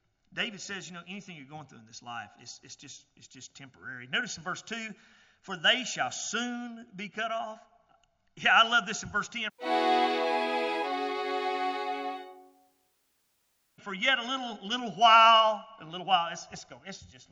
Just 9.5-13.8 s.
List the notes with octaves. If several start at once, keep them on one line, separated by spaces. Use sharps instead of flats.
B3 E4 F#4 G#4 F#5
G#4 G#5
C#4 F#4 G#4 F#5